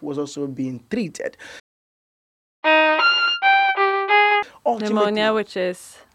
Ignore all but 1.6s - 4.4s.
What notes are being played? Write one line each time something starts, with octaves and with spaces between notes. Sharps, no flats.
D#4
F6
G5
G4
G#4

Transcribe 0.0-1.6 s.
was also being treated.